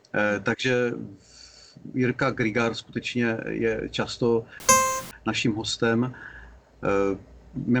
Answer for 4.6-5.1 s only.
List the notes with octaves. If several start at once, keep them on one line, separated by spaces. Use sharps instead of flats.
C5